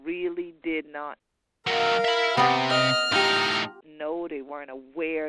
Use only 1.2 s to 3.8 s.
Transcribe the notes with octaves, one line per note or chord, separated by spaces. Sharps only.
D#3 F#3 A#4 F5
E5 B5
C3 B3 G4 D5
D#5 F6
A2 D#4 F4 G4 A#5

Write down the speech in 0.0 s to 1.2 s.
really did not